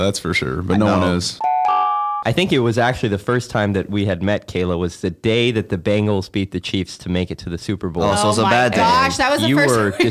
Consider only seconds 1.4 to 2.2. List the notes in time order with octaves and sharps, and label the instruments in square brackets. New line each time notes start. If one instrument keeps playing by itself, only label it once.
[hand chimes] F#5 A5
G#5 D6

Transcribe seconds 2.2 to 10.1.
I think it was actually the first time that we had met Kayla was the day that the Bengals beat the Chiefs to make it to the Super Bowl. Oh, so it was a my bad day. gosh, that was the you first were time.